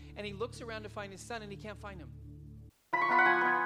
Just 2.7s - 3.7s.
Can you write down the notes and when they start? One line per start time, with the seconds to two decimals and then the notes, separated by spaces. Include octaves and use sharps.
2.93 F3 B5
3.01 C#6
3.09 B3 F4 B5
3.18 F#5
3.25 F3 G#5
3.41 B3 F4